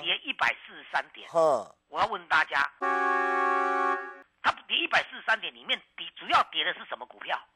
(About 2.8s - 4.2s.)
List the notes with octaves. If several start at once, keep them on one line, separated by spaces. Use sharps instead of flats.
C#4 F#4 G4